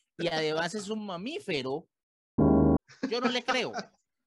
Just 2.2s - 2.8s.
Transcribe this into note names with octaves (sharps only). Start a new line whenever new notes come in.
D#2 D#3 G#3 C#4 E4